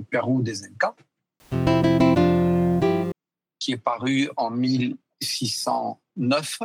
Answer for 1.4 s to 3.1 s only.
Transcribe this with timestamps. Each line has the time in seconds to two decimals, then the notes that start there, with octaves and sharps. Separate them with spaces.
1.51 F2 C3 F3
1.67 C4 E4
1.84 C4 E4
2.00 C4 E4
2.16 F2 C3 F3 D4 F4
2.82 G2 F3 E4 G4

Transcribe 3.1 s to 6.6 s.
qui est parue en 1609.